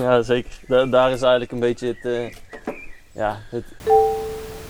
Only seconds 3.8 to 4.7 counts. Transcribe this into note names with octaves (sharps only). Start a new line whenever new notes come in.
A4 G5